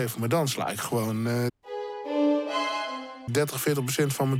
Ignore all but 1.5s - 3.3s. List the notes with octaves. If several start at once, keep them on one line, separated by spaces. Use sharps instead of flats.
G#4 B4
D4 A4 C5 D5
D#5 E5 G#5 C6 F#6
C4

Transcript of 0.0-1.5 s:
even, maar dan sla ik gewoon uh,